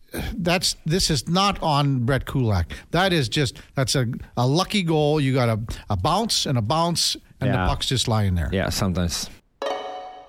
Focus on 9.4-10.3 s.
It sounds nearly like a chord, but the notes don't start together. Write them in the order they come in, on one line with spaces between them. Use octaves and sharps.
C#5 D#5 F#5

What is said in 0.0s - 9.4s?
that's this is not on Brett Kulak. That is just that's a, a lucky goal. You got a, a bounce and a bounce, and Yeah. the puck's just lying there. Yeah, sometimes.